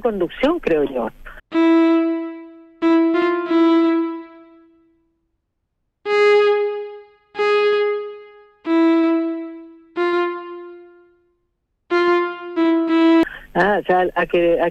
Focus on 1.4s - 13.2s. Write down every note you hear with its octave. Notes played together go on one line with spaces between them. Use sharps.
E4
E4
F4
E4
G#4
G#4
E4
F4
F4
E4
E4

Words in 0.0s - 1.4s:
conducción, creo yo.